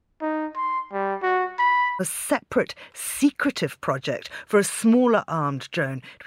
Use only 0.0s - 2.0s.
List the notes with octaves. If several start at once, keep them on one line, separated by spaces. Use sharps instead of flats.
D#4
C6
G3
F#4
B5